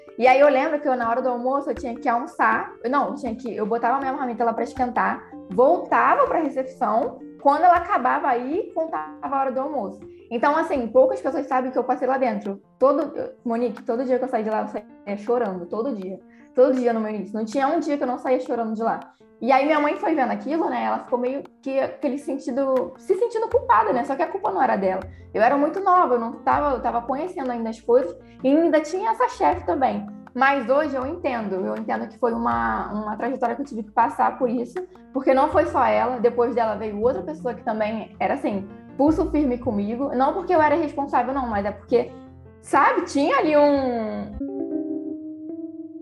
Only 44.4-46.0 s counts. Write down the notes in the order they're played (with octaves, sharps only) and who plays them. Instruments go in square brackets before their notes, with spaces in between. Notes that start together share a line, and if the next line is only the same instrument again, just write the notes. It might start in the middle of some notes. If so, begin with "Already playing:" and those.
Already playing: [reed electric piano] C#4
G4
E4
D#4
E4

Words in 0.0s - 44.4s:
E aí eu lembro que eu, na hora do almoço eu tinha que almoçar. Não, tinha que. Eu botava a minha marmita lá para esquentar, voltava para a recepção. Quando ela acabava aí, contava a hora do almoço. Então, assim, poucas pessoas sabem que eu passei lá dentro. Todo, Monique, todo dia que eu saí de lá, eu saía chorando, todo dia. Todo dia no meu início. Não tinha um dia que eu não saía chorando de lá. E aí minha mãe foi vendo aquilo, né? Ela ficou meio que aquele sentido, se sentindo culpada, né? Só que a culpa não era dela. Eu era muito nova, eu não tava, eu tava conhecendo ainda as coisas e ainda tinha essa chefe também. Mas hoje eu entendo, eu entendo que foi uma, uma trajetória que eu tive que passar por isso, porque não foi só ela, depois dela veio outra pessoa que também era assim, pulso firme comigo, não porque eu era responsável não, mas é porque sabe, tinha ali um.